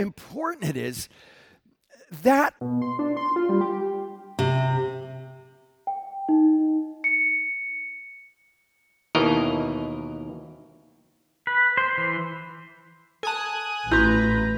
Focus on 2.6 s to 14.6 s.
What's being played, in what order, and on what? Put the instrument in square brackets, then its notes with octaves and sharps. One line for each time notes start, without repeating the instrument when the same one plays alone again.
[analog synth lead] B2
C6
D4
C6
F4
G3
G4
[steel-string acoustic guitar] C3
[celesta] G5
D#4
C#7
[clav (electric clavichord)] D#2 B2 E3 A#4 D#5
[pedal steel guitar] B4
C5
E3
[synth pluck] A4 A5 [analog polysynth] G#5 D#6 F#6
[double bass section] A1 [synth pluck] E4 F#4 C6 [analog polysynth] B4 A#5 [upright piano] G6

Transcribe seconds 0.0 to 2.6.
important it is that